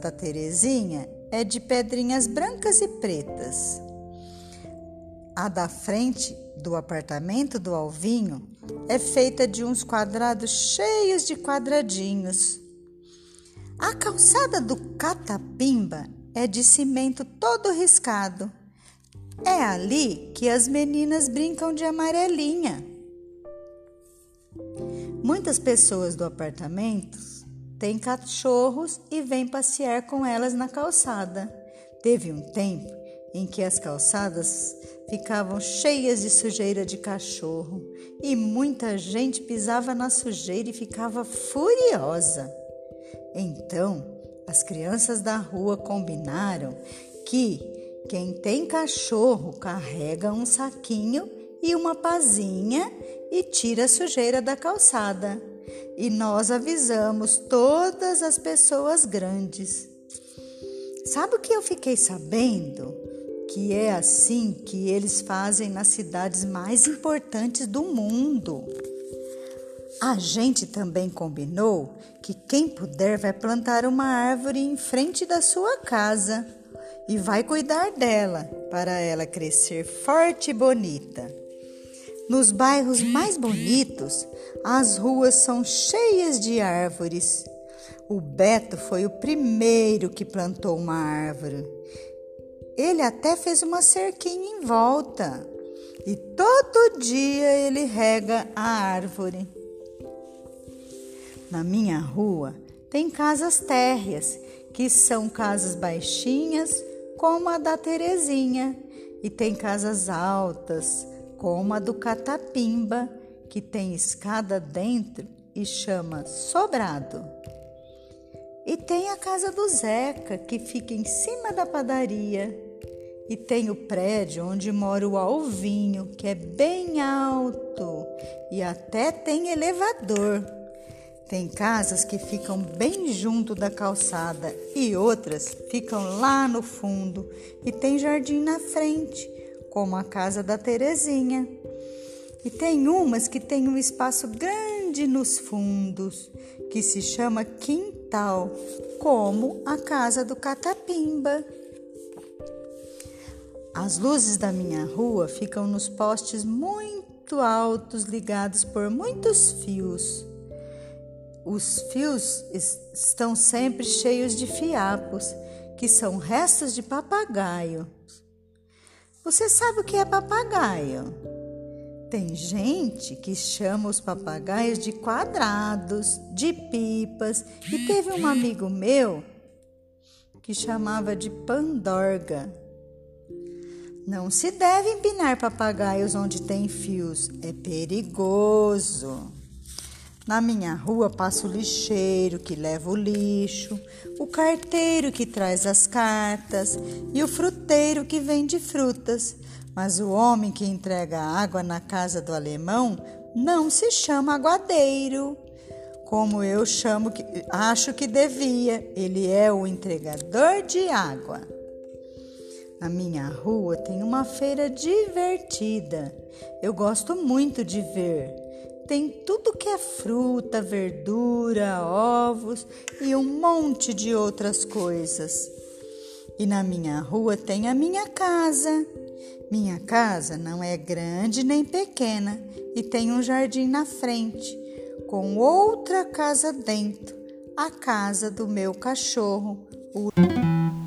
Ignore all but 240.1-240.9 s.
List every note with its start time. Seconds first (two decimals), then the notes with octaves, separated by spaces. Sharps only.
240.17 F3
240.23 F4
240.29 E4
240.36 B3
240.42 E3